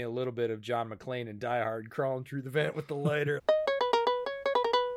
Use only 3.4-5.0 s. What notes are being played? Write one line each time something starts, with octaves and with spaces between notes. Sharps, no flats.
D#5
C#5
B4
A#4
B4
C#5
C#5
B4
A#4
B4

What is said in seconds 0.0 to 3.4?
a little bit of John McClane and Die Hard crawling through the vent with the lighter,